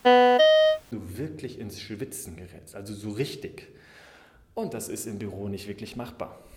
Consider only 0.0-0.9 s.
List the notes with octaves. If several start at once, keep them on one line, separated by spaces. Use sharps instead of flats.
B3
D#5